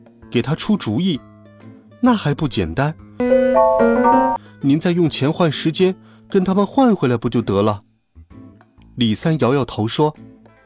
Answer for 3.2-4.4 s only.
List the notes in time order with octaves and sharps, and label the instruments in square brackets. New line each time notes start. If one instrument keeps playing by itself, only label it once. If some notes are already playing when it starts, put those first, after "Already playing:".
Already playing: [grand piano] B3
[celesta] C5
E5 A5 C#6
[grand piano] A#3 [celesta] C#5
[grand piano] B3
[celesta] F#5 A#5 D6
[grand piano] C4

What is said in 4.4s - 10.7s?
您再用钱换时间，跟他们换回来不就得了？”李三摇摇头说